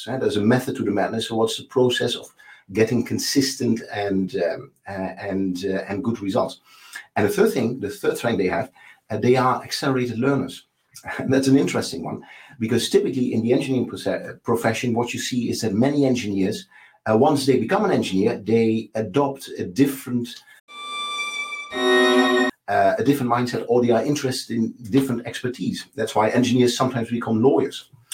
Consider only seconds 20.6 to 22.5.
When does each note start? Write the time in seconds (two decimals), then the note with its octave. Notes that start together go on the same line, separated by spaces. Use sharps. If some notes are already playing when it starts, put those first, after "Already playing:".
20.74 D6
21.74 B3 C4 F#4 D#5 A#6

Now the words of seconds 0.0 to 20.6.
there's a method to the madness. So, what's the process of getting consistent and um, uh, and uh, and good results. And the third thing, the third thing they have, uh, they are accelerated learners. And that's an interesting one because typically in the engineering profession, what you see is that many engineers, uh, once they become an engineer, they adopt a different